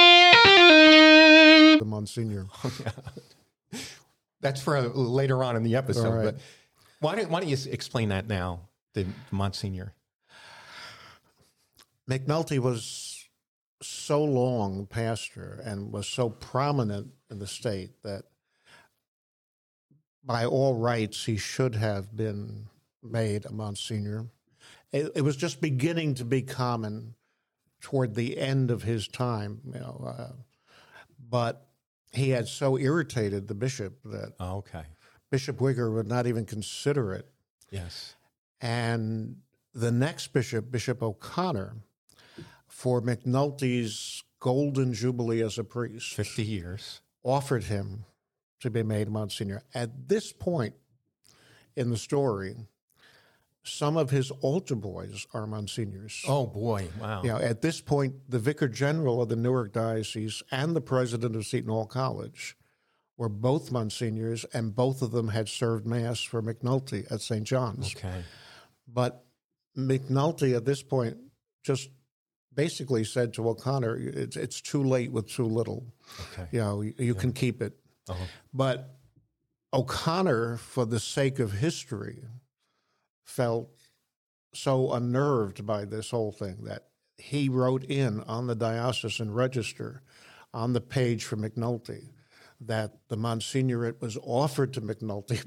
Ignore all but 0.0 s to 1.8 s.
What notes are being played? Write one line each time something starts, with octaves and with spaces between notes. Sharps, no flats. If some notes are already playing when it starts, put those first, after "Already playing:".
Already playing: F4
A#4
G4
F4
D#4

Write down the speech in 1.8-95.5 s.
him Monsignor. Yeah, That's for uh, later on in the episode. Right. But why don't why don't you explain that now, the Monsignor? McNulty was so long pastor and was so prominent in the state that by all rights he should have been made a Monsignor. It, it was just beginning to be common toward the end of his time, you know, uh, but he had so irritated the bishop that Oh, okay. Bishop Wigger would not even consider it. Yes. And the next bishop, Bishop O'Connor, for McNulty's golden jubilee as a priest, Fifty years. offered him to be made Monsignor. At this point in the story, some of his altar boys are monsignors. Oh boy! Wow. You know, at this point, the vicar general of the Newark diocese and the president of Seton Hall College were both monsignors, and both of them had served mass for McNulty at St. John's. Okay. But McNulty at this point just basically said to O'Connor, "It's, it's too late with too little. Okay. You know, you, you can keep it." Uh-huh. But O'Connor, for the sake of history, felt so unnerved by this whole thing that he wrote in on the diocesan register on the page for McNulty that the Monsignorate was offered to McNulty,